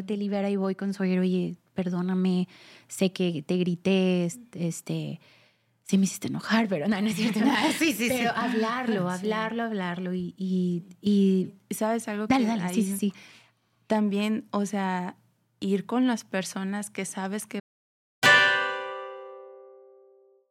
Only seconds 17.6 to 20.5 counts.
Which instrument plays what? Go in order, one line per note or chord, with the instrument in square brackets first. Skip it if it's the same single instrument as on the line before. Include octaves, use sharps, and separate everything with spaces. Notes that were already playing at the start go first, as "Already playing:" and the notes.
[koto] G4 B4 C5 D5